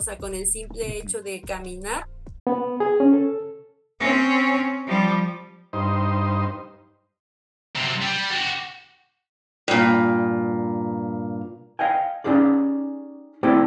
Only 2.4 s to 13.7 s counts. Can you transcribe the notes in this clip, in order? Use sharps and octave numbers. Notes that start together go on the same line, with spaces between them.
B3
G#4
C#4
A4
C4 C#4
F3 G3
G2 D#4 C5
F#2 C3
G3
F#4 G4
G2 A#2
D#5 F5 G5 G#5
C#4 D#4 G4 G#4 D5
A3 C4 E4 G4 D5 G5